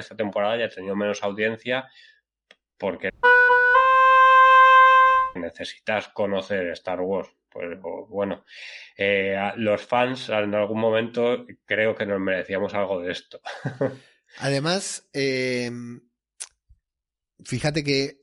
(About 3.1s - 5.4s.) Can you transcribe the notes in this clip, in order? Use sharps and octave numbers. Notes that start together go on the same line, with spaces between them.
B4
B4
C5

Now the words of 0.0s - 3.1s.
esta temporada haya tenido menos audiencia porque